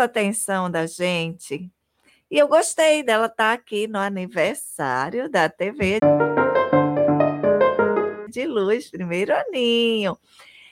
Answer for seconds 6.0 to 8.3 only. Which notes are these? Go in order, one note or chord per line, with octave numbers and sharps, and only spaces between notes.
D3 D5
A#4
C4 A#4
C5
D3 C5
D5
D3
D#5
G#3 D5
C5
G#3 A#4
G#4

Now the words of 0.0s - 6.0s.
atenção da gente. E eu gostei dela estar tá aqui no aniversário da TV